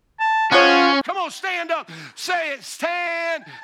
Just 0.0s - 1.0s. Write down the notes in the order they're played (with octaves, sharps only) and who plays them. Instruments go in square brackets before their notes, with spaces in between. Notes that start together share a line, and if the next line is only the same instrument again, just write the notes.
[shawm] A5
[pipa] F3 G#3 C#5 [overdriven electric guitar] C#4 [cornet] F4 [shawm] F#5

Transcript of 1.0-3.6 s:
Come on, stand up. Say it, stand